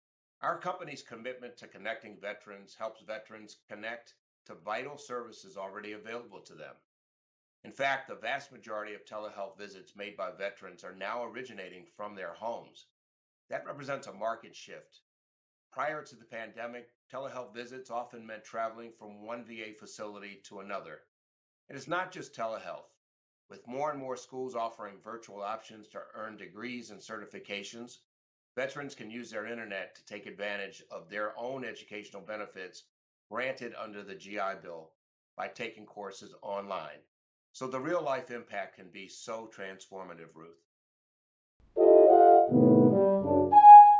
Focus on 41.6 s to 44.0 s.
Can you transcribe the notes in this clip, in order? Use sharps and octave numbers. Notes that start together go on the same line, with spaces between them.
E4 F4 G4 A4 C#5 D#5
F4 G4 A4 D#5 F5 F#5
A2 C3 D#3 B3
G3
F#2 C#3 D4
G#5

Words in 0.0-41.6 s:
Our company's commitment to connecting veterans helps veterans connect to vital services already available to them. In fact, the vast majority of telehealth visits made by veterans are now originating from their homes. That represents a market shift. Prior to the pandemic, telehealth visits often meant traveling from one VA facility to another, And it is not just telehealth. With more and more schools offering virtual options to earn degrees and certifications, veterans can use their internet to take advantage of their own educational benefits granted under the GI Bill by taking courses online. So the real life impact can be so transformative, Ruth.